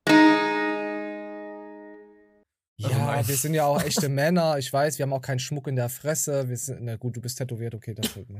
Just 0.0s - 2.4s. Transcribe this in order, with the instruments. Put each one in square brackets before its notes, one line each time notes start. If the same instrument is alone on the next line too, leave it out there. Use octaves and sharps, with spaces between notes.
[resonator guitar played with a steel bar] G#3 D#4